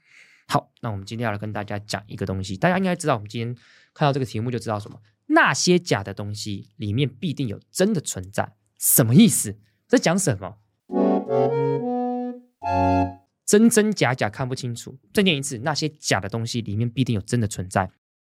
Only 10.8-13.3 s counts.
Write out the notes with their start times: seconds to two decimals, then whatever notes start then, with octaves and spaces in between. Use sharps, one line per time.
10.92 G3 A3 B3 C#4 F#4
11.28 C3 B3 G4 A4 C#5 F5
11.48 C#3 A#4
11.78 B3
12.64 F#2 C#4 F5 G#5 A5